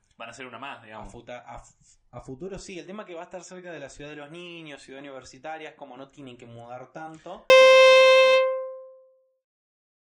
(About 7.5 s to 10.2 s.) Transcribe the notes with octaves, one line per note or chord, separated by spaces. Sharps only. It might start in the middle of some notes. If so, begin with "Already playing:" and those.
Already playing: C5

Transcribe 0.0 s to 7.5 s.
Van a hacer una más, A, digamos. futa- a futuro sí. El tema es que va a estar cerca de la ciudad de los niños, ciudad universitaria, es como no tienen que mudar tanto.